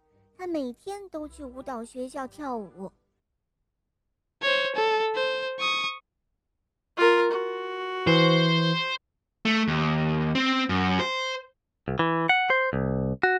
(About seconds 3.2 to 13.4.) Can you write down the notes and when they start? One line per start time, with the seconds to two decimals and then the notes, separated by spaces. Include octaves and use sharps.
4.42 C5 C#5
4.75 A4
5.15 C5
5.59 C#6 D#6
6.97 F4 A#4
7.31 F#4
8.07 E3 C5
9.45 A3
9.68 D#2
10.35 C4
10.69 F#2
11.00 C5
11.88 C2
11.99 E3
12.29 F#5
12.50 C5
12.73 C2
13.23 F#4